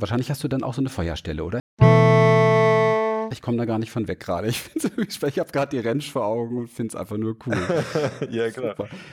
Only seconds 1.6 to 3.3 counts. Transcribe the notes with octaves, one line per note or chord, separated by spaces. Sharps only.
B2 E3 A3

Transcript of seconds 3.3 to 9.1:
Ich komme da gar nicht von weg gerade. Ich, ich habe gerade die Rentsch vor Augen und finde es einfach nur cool. ja, klar. Super.